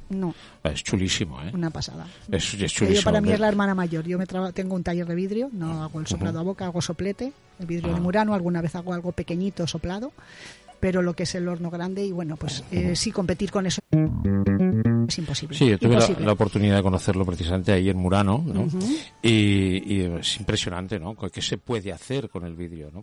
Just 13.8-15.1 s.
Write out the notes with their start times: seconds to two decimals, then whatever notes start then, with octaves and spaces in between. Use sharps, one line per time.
13.93 D#3
14.07 D#1
14.25 G2
14.46 G2
14.59 F#3
14.72 A2
14.85 A#2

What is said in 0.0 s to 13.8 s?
No, Es chulísimo, ¿eh? una pasada. Es, es chulísimo. yo para mí es la hermana mayor. Yo me tengo un taller de vidrio, no hago el soplado a boca, hago soplete, el vidrio Ah. de Murano, alguna vez hago algo pequeñito soplado, pero lo que es el horno grande y bueno, pues eh, sí competir con eso